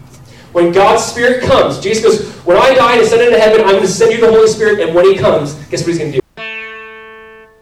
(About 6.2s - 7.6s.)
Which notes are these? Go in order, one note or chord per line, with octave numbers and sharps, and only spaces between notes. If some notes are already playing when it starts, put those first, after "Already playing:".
A3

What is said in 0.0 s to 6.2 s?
When God's Spirit comes, Jesus goes, When I die and ascend into heaven, I'm going to send you the Holy Spirit, and when he comes, guess what he's going to